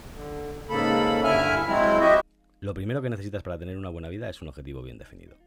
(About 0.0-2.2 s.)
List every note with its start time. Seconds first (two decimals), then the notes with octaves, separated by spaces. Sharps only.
0.13 D3
0.69 G#2 C#3 A#3 A4 B5
1.24 G2 D3 E4 E5 G#5 F6
1.67 F#3 G#3 C4 E4
2.01 F#4 G4 D#5 E5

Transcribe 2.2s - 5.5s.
Lo primero que necesitas para tener una buena vida es un objetivo bien definido.